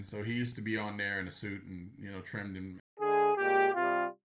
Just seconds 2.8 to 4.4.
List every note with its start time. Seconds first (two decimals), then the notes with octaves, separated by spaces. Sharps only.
3.00 D3 G#3 G#4
3.38 A#2 G#3 G4
3.75 C3 G3 F4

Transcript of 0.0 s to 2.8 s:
So he used to be on there in a suit and you know trimmed and,